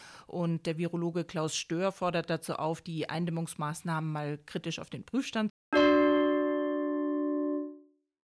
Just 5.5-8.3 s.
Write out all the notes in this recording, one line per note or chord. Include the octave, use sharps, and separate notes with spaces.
D4 F#4 D5 C6